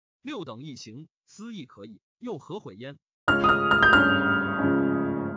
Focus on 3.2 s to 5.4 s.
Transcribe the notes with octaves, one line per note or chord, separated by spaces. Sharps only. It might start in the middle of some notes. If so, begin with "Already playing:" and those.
C#3 G#3 C#4 F4 F6
D#6
F6
F6
G6
G2 G3 C#4 F6
C#3 F3 G#3 C#4